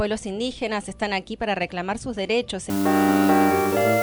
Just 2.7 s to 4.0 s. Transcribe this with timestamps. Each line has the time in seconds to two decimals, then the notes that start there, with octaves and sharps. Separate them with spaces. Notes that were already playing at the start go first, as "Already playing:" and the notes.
Already playing: G2
2.85 F#4 A#4 D#5 G5
3.07 C#4
3.29 F#4 A#4 D#5 G5
3.51 F#2 G4
3.61 G2
3.72 G#2 A#4 D5 F5
3.83 A2